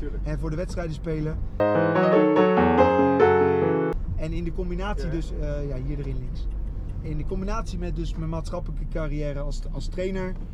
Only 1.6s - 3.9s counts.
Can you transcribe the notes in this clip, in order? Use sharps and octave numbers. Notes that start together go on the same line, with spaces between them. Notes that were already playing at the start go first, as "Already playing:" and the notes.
Already playing: G#2 C5 D#5
E3
F#3 C#5
D#5
D#3 A4 C#5
F#3 A4 C#5
E2
F#2 G#4 C5
C#3
F#2 F#4 A4
C#3
E3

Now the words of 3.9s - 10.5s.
En in de combinatie dus, ja hier erin links. In de combinatie met dus mijn maatschappelijke carrière als, als trainer,